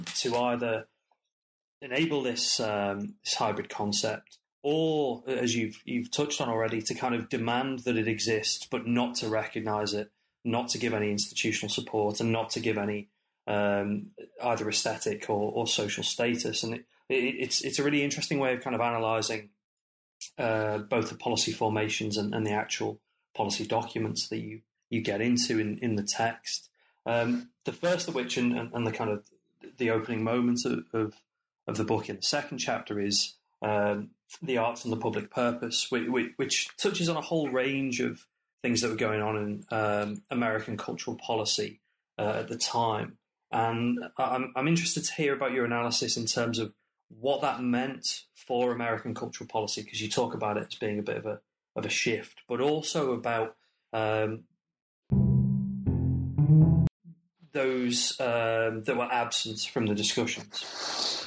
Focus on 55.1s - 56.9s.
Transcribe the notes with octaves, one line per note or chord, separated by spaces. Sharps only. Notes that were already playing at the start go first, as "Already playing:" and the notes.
E1 D2 C3 G3
F1 F2 C3
D3
D#3
E2 C3 E3